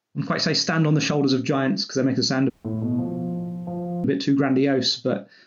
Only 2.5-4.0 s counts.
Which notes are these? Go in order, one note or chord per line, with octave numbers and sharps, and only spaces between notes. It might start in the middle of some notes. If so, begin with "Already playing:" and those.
A2
B2
F3
F3